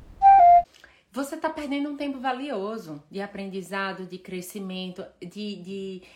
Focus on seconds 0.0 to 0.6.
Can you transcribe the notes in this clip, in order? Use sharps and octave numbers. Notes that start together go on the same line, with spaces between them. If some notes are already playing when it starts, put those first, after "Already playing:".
G5
F5